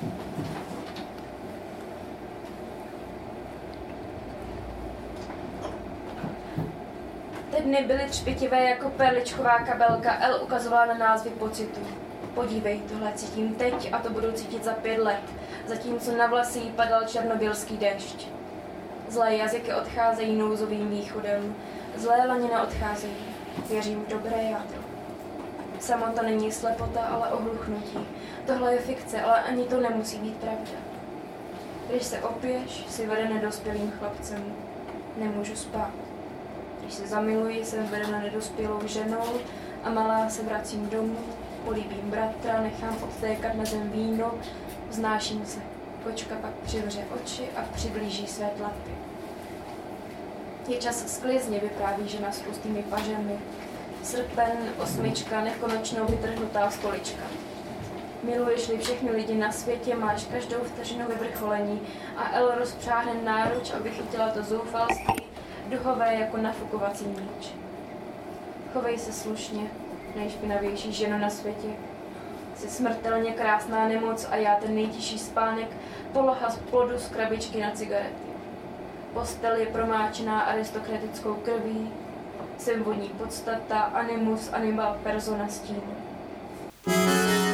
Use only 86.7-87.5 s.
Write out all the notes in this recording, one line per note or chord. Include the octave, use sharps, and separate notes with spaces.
F#3 E4 G#4
C#4 F#4 A4
D#4 F#4 G#4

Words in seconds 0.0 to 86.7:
Dny byly třpitivé jako perličková kabelka. El ukazovala na názvy pocitu. Podívej, tohle cítím teď a to budu cítit za pět let, zatímco na vlasy padal černobylský dešť. Zlé jazyky odcházejí nouzovým východem, zlé lanina odcházejí. Věřím v dobré jádro. Samota není slepota, ale ohluchnutí. Tohle je fikce, ale ani to nemusí být pravda. Když se opiješ, si vede nedospělým chlapcem. Nemůžu spát. Když se zamiluji, jsem vedena nedospělou ženou a malá se vracím domů, políbím bratra, nechám odtékat na zem víno, vznáším se. Kočka pak přivře oči a přiblíží své tlapy. Je čas sklizně, vypráví žena s tlustými pažemi. Srpen, osmička, nekonečnou vytrhnutá stolička. Miluješ-li všechny lidi na světě, máš každou vteřinu vyvrcholení a El rozpřáhne náruč, aby chytila to zoufalství, duhové jako nafukovací míč. Chovej se slušně, nejšpinavější žena na světě. Jsi smrtelně krásná nemoc a já ten nejtěžší spánek, poloha z plodu z krabičky na cigarety. Postel je promáčená aristokratickou krví, jsem vodní podstata, animus, animal, persona stín.